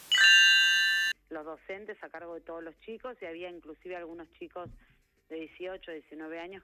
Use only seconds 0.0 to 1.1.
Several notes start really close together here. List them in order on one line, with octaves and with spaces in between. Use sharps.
F#7 B6 G6 A6 F7